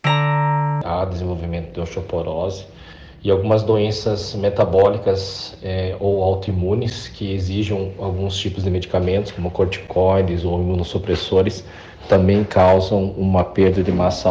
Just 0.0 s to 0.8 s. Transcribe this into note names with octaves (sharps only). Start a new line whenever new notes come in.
D3 A#5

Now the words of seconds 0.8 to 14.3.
ao desenvolvimento de osteoporose e algumas doenças metabólicas é, ou autoimunes que exigem alguns tipos de medicamentos, como corticoides ou imunossupressores, também causam uma perda de massa